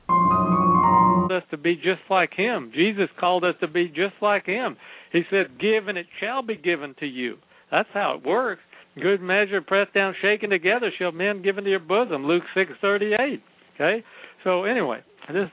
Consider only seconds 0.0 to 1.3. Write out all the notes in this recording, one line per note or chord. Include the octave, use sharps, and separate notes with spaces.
F3 C6
F#2
D#6
F3
C#6
F3
F3 C6
A#5
F#2 C6
F3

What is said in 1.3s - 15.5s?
us to be just like him. Jesus called us to be just like him. He said give and it shall be given to you. That's how it works. Good measure pressed down shaken together shall men give into your bosom. Luke six thirty eight okay? So anyway i just